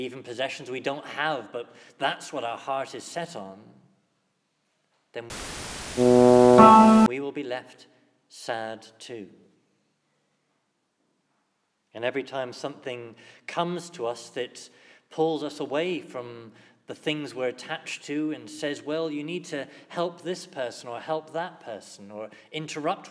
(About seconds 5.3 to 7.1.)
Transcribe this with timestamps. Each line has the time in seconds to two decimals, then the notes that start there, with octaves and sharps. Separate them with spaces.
5.98 B2
6.58 A3 E5